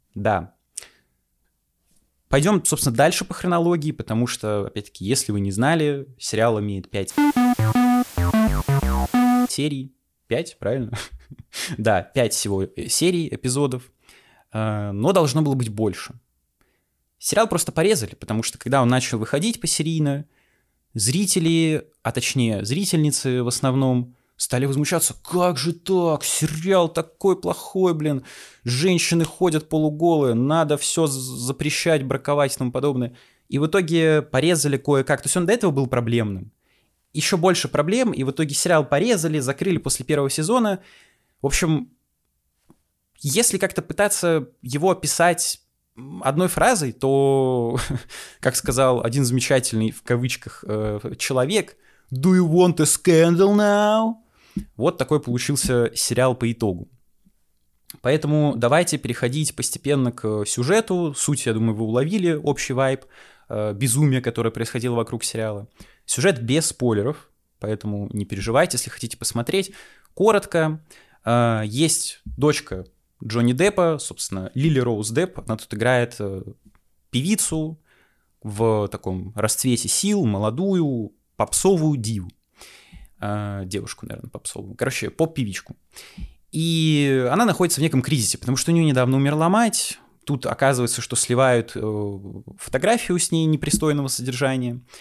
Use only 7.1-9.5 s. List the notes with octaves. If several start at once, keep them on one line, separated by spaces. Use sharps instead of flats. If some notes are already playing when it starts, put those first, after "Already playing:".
D4
B3
A2
B3
F2
A3
G1
C#3
C2
B3